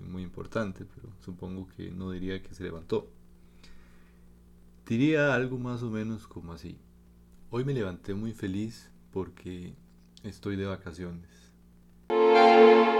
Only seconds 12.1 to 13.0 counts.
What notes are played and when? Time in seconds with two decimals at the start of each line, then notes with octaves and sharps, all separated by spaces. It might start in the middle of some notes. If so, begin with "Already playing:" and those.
Already playing: A#3 C#4 F4 A4
12.35 F5 G5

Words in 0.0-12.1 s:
muy importante, pero supongo que no diría que se levantó. Diría algo más o menos como así. Hoy me levanté muy feliz porque estoy de vacaciones